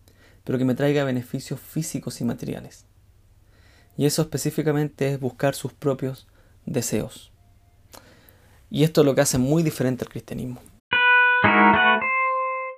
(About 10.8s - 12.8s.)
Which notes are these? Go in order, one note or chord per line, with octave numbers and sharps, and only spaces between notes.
B4
G#3 D#4 E4 F#4 A#4
A3 F#4 B4 F#5
C5